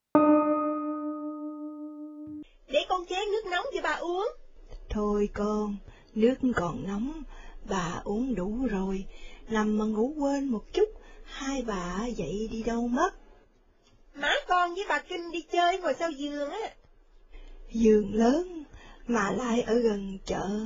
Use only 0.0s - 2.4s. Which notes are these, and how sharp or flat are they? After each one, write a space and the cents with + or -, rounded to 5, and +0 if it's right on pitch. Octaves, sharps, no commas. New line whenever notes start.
D4 +40 D#6 +0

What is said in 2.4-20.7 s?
để con chén nước nóng cho bà uống. Thôi con, nước còn nóng, bà uống đủ rồi, nằm mà ngủ quên một chút, hai bà dậy đi đâu mất. Má con với bà Kinh đi chơi ngồi sau giường á. Giường lớn, mà lại ở gần chợ